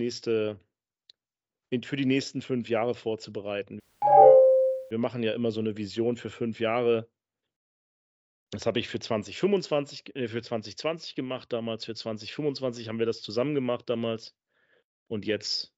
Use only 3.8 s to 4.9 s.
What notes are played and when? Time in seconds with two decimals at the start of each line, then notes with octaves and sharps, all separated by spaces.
4.02 G#5
4.07 D5
4.12 G5
4.17 A4
4.22 C5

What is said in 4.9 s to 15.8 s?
Wir machen ja immer so eine Vision für fünf Jahre. Das habe ich für 2025, äh, für 2020 gemacht damals, für 2025 haben wir das zusammen gemacht damals. Und jetzt